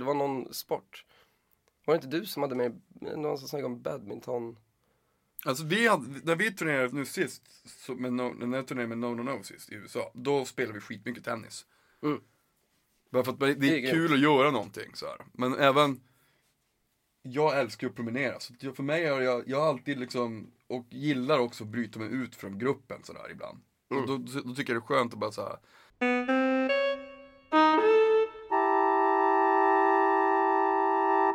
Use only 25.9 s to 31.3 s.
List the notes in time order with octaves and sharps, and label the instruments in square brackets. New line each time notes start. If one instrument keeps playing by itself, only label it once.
[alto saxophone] B3
C4
C#5
[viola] D#4
A4
[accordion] E4 G4 A5 A#5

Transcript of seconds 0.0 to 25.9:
Det var någon sport. Var det inte du som hade med, någon som snackade om badminton? Alltså vi hade, när vi turnerade nu sist, så med no, när jag turnerade med No No No sist i USA, då spelade vi skitmycket tennis. Mm. Bara för att det Det är är kul att göra någonting så här. Men även, jag älskar ju att promenera, så för mig har jag, jag alltid liksom, och gillar också att bryta mig ut från gruppen sådär ibland. Och då, då tycker jag det är skönt att bara så här,